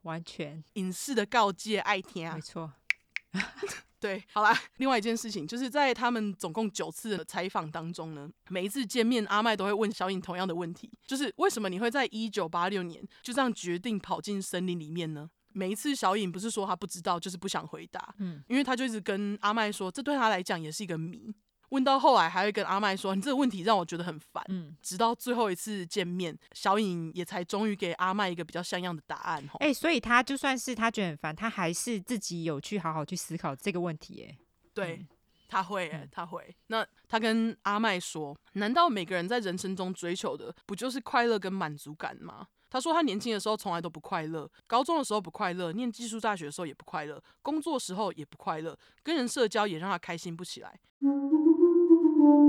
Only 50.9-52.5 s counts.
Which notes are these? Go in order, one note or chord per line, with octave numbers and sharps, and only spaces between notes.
C#4
D#4
E4
F4
E4
D#4
D4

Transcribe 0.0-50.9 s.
完全隐士的告诫，爱听啊，没错。对，好啦，另外一件事情就是在他们总共九次的采访当中呢，每一次见面，阿麦都会问小颖同样的问题，就是为什么你会在一九八六年就这样决定跑进森林里面呢？每一次小颖不是说他不知道，就是不想回答，嗯，因为他就一直跟阿麦说，这对他来讲也是一个谜。问到后来，还会跟阿麦说：“你这个问题让我觉得很烦。”嗯，直到最后一次见面，小颖也才终于给阿麦一个比较像样的答案。哎、欸，所以他就算是他觉得很烦，他还是自己有去好好去思考这个问题。哎，对，嗯、他会，哎，他会。那他跟阿麦说：“难道每个人在人生中追求的不就是快乐跟满足感吗？”他说他年轻的时候从来都不快乐，高中的时候不快乐，念技术大学的时候也不快乐，工作时候也不快乐，跟人社交也让他开心不起来。